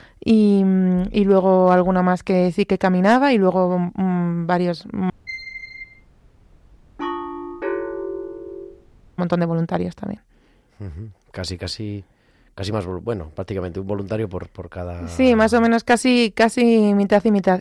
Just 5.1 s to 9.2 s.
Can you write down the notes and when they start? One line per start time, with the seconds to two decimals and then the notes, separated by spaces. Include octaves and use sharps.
5.27 C7
6.99 D4 F4 A5 C#6 D#6 A#6
7.62 E4 F4 G4 A4 C#5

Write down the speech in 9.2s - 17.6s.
montón de voluntarios también. Casi, casi, casi más, bueno, prácticamente un voluntario por, por cada... Sí, más o menos casi, casi mitad y mitad.